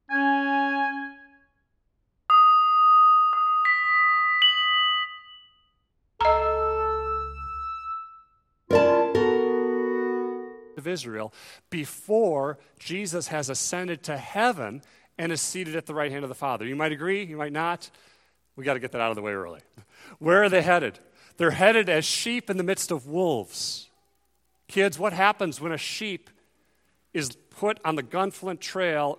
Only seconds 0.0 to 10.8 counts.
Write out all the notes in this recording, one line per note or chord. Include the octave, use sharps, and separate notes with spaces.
C#4 G#5
D#6
D#6
B6
F#7
C#2 A4 D#5 A#5 E6
C#4 E4 F4 A#4 D5 A5
B3 F#4 A4 A#4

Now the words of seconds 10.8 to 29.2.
of Israel before Jesus has ascended to heaven and is seated at the right hand of the Father. You might agree, you might not. We got to get that out of the way early. Where are they headed? They're headed as sheep in the midst of wolves. Kids, what happens when a sheep is put on the Gunflint Trail